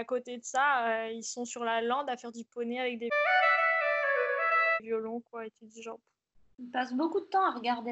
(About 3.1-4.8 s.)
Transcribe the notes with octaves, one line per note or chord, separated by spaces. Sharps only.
D5
F#5
E5
E5
D5
C#5
B4
C#5
E5
E5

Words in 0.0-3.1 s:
côté de ça, euh, ils sont sur la lande à faire du poney avec des